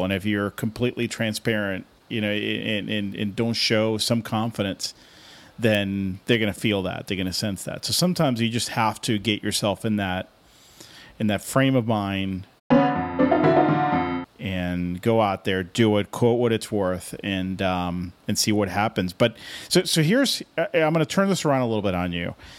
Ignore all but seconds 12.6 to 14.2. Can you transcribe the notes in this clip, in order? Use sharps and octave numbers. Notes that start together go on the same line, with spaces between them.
D3 B3 C#4
F2
F2 C4 D4
D#4 F4
D3 E4 F#4
D#4 F4
D3
F2